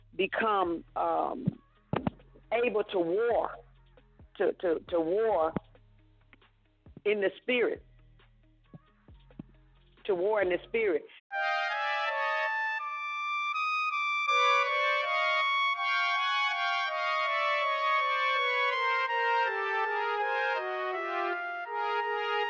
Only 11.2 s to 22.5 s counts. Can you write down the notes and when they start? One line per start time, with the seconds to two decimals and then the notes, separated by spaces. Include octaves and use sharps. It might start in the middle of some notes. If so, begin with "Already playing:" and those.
11.33 D#5 F5 G5
11.70 D5 E5 G#5
12.07 C#5 D#5 A5
12.80 D6
13.54 D#6
13.91 D6
14.28 B4 C#5 D6
14.65 C5 D5 C#6
15.02 D#5 F5 C#6
15.76 F5 G5 C#6
16.13 F#5 G#5
16.49 F5 G5 C#6
16.86 D#5 F5 C#6
17.24 D5 E5
17.61 C#5 D#5
17.98 C5 D5
18.34 B4 C#5
18.71 A#4 C5 C6
19.09 A#4 C5 A#5
19.45 G4 A4 A5
19.82 G#4 A#4
20.19 A#4 C5 G#5
20.55 F#4 D#5
20.93 F4 G4 E5
21.29 F5
21.66 G#4 A#4 A#5
22.03 G#4 A#4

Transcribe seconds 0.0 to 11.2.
become um, able to war, to, to, to war in the spirit, to war in the spirit.